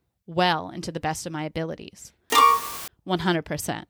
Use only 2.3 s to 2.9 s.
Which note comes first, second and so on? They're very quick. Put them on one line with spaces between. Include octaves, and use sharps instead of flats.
A#4 D6 C#6